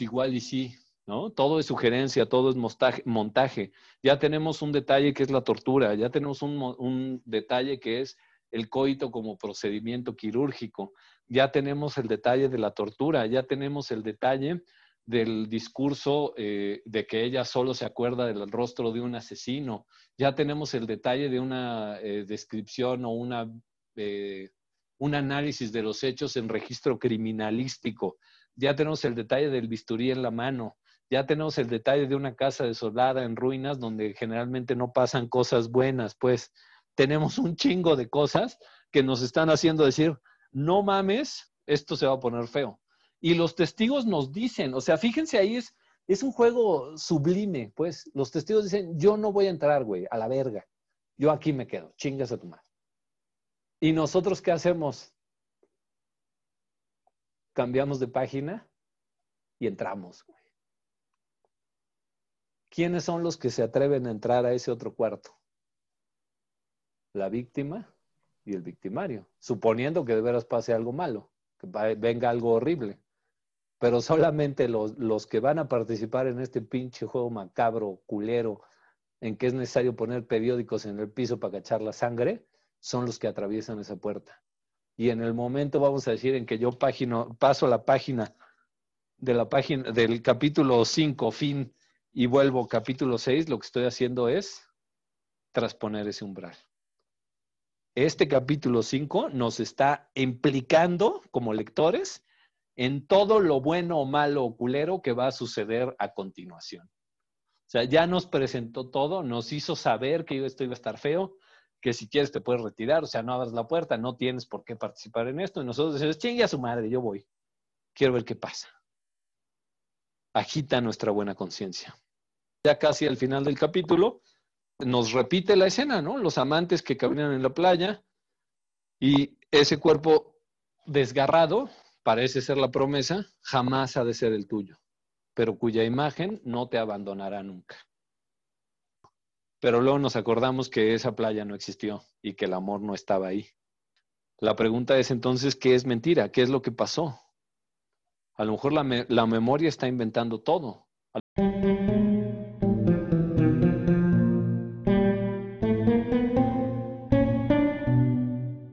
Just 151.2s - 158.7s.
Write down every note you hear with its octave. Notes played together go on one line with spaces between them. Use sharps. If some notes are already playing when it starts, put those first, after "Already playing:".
G3
G3
A#2 G#3
A2 G3
F3
E3
B2 D#3
F3
F3
A#2
A#2 G3
A2 A3
A#3
B3
A#2 C4
A#2 C#4
D4
B2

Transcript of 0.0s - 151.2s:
igual y sí, ¿no? Todo es sugerencia, todo es montaje. Ya tenemos un detalle que es la tortura, ya tenemos un, un detalle que es el coito como procedimiento quirúrgico, ya tenemos el detalle de la tortura, ya tenemos el detalle del discurso eh, de que ella solo se acuerda del rostro de un asesino. Ya tenemos el detalle de una eh, descripción o una, eh, un análisis de los hechos en registro criminalístico. Ya tenemos el detalle del bisturí en la mano. Ya tenemos el detalle de una casa desolada en ruinas donde generalmente no pasan cosas buenas. Pues tenemos un chingo de cosas que nos están haciendo decir, no mames, esto se va a poner feo. Y los testigos nos dicen, o sea, fíjense ahí, es, es un juego sublime, pues los testigos dicen, yo no voy a entrar, güey, a la verga. Yo aquí me quedo, chingas a tu madre. ¿Y nosotros qué hacemos? Cambiamos de página y entramos. ¿Quiénes son los que se atreven a entrar a ese otro cuarto? La víctima y el victimario, suponiendo que de veras pase algo malo, que venga algo horrible pero solamente los, los que van a participar en este pinche juego macabro, culero, en que es necesario poner periódicos en el piso para cachar la sangre, son los que atraviesan esa puerta. Y en el momento, vamos a decir, en que yo paso la página de la página del capítulo 5, fin, y vuelvo capítulo 6, lo que estoy haciendo es transponer ese umbral. Este capítulo 5 nos está implicando como lectores en todo lo bueno o malo o culero que va a suceder a continuación. O sea, ya nos presentó todo, nos hizo saber que esto iba a estar feo, que si quieres te puedes retirar, o sea, no abras la puerta, no tienes por qué participar en esto. Y nosotros decimos, chingue a su madre, yo voy. Quiero ver qué pasa. Agita nuestra buena conciencia. Ya casi al final del capítulo, nos repite la escena, ¿no? Los amantes que caminan en la playa y ese cuerpo desgarrado, parece ser la promesa, jamás ha de ser el tuyo, pero cuya imagen no te abandonará nunca. Pero luego nos acordamos que esa playa no existió y que el amor no estaba ahí. La pregunta es entonces, ¿qué es mentira? ¿Qué es lo que pasó? A lo mejor la, la memoria está inventando todo. A